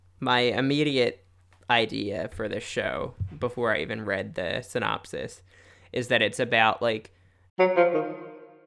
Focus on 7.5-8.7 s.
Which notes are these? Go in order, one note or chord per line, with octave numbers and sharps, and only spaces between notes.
F#3
F3
D#3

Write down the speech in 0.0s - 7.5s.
My immediate idea for this show before I even read the synopsis is that it's about like